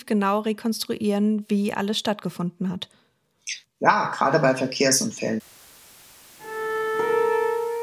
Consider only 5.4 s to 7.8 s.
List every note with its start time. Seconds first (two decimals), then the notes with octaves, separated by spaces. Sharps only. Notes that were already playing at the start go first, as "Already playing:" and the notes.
6.45 A4
6.99 A#4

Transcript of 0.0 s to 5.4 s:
genau rekonstruieren, wie alles stattgefunden hat ja, gerade bei Verkehrsunfällen,